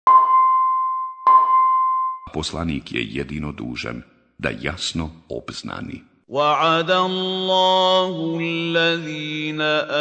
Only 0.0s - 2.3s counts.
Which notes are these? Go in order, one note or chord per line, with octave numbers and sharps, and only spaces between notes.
C6
C6